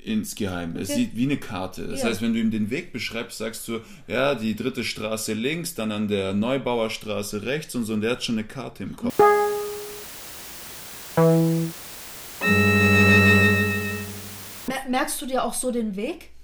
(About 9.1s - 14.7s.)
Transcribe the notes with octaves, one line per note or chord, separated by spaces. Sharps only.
G#4
E3
G2 G#3 E6 A#6